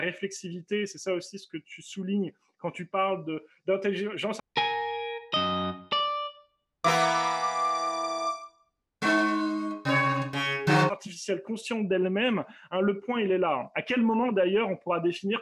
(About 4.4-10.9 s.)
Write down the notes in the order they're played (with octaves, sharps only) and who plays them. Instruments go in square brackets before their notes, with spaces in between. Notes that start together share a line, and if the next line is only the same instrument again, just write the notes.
[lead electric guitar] A#4 G#5
F#2 D#5
D5
[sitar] E3 A#3 B3 [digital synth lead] D6
[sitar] G#3 D#4
C3 C#5
C#3
D3 F3 F#3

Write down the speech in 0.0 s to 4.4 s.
réflexivité, c'est ça aussi ce que tu soulignes quand tu parles d'intelligence